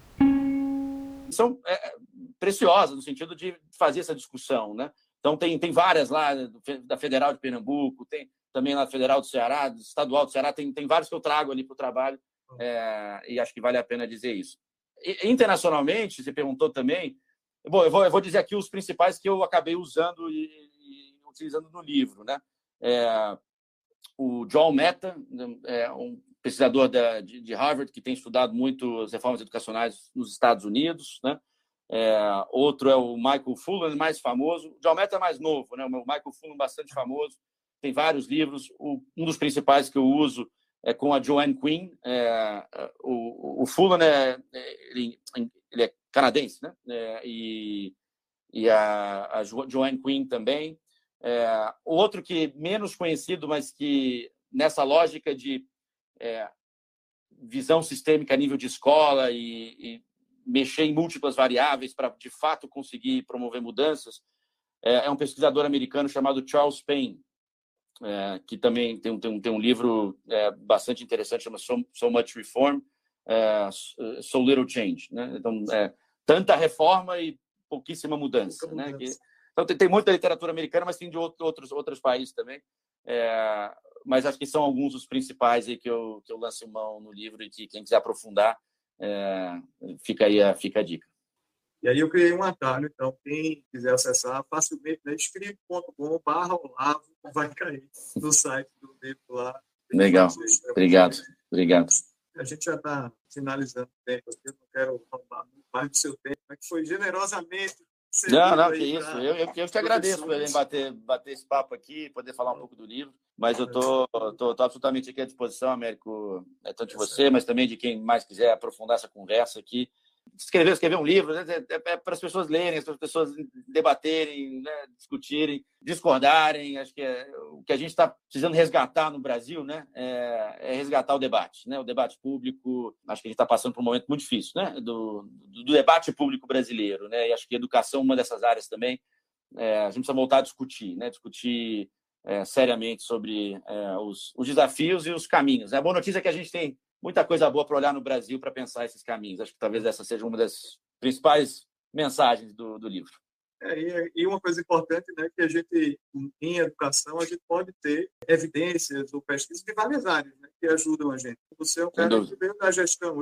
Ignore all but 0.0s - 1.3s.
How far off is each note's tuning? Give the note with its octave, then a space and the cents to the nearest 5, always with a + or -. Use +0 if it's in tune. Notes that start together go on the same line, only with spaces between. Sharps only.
C#4 -20